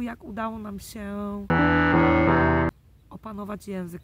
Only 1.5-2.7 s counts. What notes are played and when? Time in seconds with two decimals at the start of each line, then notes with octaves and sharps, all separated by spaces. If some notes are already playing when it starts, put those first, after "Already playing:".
Already playing: E2 E3
1.59 D4
1.93 E2 A2
2.27 E2 C3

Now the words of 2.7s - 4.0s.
opanować język